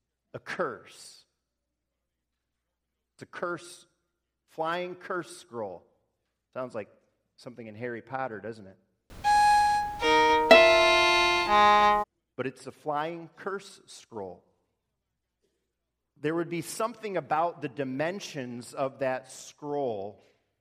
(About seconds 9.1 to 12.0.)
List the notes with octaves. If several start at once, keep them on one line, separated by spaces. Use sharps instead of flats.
G#5
D#4 A#4
F4 E5 A5
G#3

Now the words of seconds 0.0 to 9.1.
a curse. It's a curse, flying curse scroll. Sounds like something in Harry Potter, doesn't it?